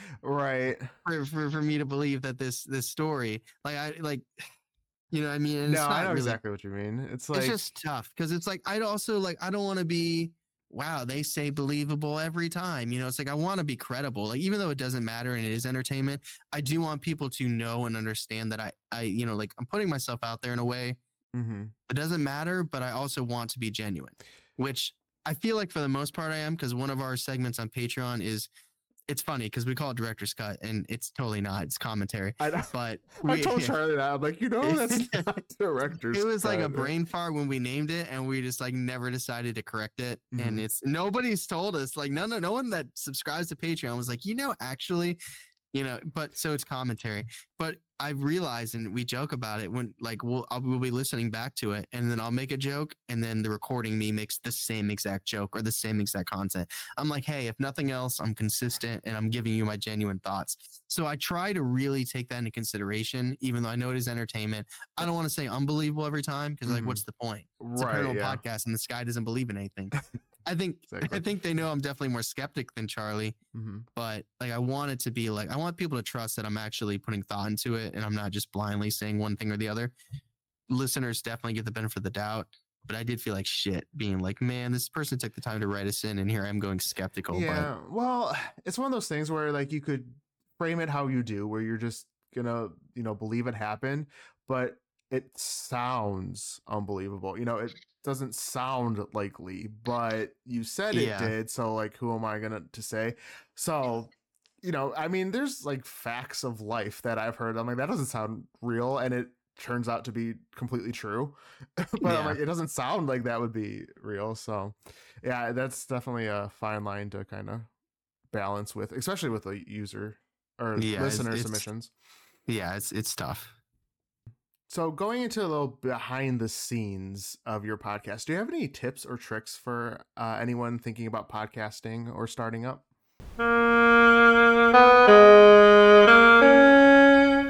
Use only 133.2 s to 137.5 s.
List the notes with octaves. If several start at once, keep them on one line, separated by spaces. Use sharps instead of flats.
A#3
B3
G#3
A#3
C#4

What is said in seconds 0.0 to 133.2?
right? For, for for me to believe that this this story, like I like you know what I mean? no, I know really, exactly what you mean. It's like it's just tough because it's like I'd also like I don't want to be wow, they say believable every time. You know, it's like I want to be credible. Like even though it doesn't matter and it is entertainment, I do want people to know and understand that I I you know like I'm putting myself out there in a way. Mm-hmm. It doesn't matter, but I also want to be genuine, which I feel like for the most part I am because one of our segments on Patreon is it's funny because we call it director's cut and it's totally not. It's commentary. I, but we, I told Charlie that. I'm like, you know, that's not director's It was cut. like a brain fart when we named it and we just like never decided to correct it. Mm-hmm. And it's nobody's told us, like, no, no, no one that subscribes to Patreon was like, you know, actually, you know, but so it's commentary. But I realized, and we joke about it when like we'll I'll, we'll be listening back to it, and then I'll make a joke, and then the recording me makes the same exact joke or the same exact content. I'm like, hey, if nothing else, I'm consistent and I'm giving you my genuine thoughts. So I try to really take that into consideration, even though I know it is entertainment. I don't want to say unbelievable every time because, like, mm-hmm. what's the point? It's right, a yeah. podcast, and this guy doesn't believe in anything. I think exactly. I think they know I'm definitely more skeptic than Charlie, mm-hmm. but like I want it to be like I want people to trust that I'm actually putting thought into it and I'm not just blindly saying one thing or the other. Listeners definitely get the benefit of the doubt, but I did feel like shit being like, man, this person took the time to write us in, and here I'm going skeptical. Yeah, but. well, it's one of those things where like you could frame it how you do, where you're just gonna you know believe it happened, but it sounds unbelievable. You know, it doesn't sound likely, but you said it yeah. did. So like, who am I gonna to say? So, you know, I mean, there's like facts of life that I've heard. I'm like, that doesn't sound real, and it turns out to be completely true. but yeah. I'm like, it doesn't sound like that would be real. So, yeah, that's definitely a fine line to kind of balance with, especially with a user or yeah, listener it's, submissions. yeah, it's it's tough. So, going into a little behind the scenes of your podcast, do you have any tips or tricks for uh, anyone thinking about podcasting or starting up?